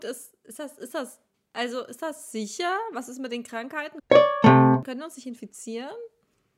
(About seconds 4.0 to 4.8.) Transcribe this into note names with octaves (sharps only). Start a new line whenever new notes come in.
C#5 D5
C3 A3